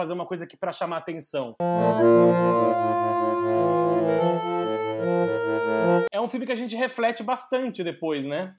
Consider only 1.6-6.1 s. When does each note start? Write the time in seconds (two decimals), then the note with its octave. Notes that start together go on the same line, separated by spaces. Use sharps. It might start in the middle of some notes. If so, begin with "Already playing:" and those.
Already playing: F3
1.74 A#2 A3
1.94 A#2 E4
2.00 F4
2.14 F3
2.28 F4
2.34 A#2
2.54 A2
2.76 A2
2.96 A2
3.15 A2
3.37 A2
3.56 E3
3.77 A2
3.97 E3
4.07 A#4
4.17 F3 A4
4.39 F3
4.58 A2
4.79 A2
4.99 F3 A#4
5.20 A2
5.40 A2
5.61 A2
5.80 F3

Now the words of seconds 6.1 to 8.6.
É um filme que a gente reflete bastante depois, né?